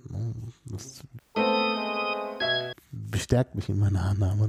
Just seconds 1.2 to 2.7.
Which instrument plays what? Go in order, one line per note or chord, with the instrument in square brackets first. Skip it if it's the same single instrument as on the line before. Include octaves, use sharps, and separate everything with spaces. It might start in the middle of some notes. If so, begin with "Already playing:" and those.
[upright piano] A3 B3 C4 [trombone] A4 [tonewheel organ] D#6
[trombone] G#3
[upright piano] B2 E5 [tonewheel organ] G#6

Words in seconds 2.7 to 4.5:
bestärkt mich in meiner Annahme.